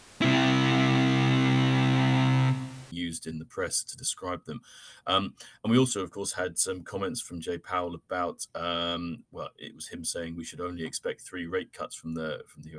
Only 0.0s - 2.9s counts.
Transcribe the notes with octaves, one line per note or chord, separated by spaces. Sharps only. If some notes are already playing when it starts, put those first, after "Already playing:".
C3 E4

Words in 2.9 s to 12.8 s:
used in the press to describe them. Um, and we also, of course, had some comments from Jay Powell about um, well, it was him saying we should only expect three rate cuts from the from the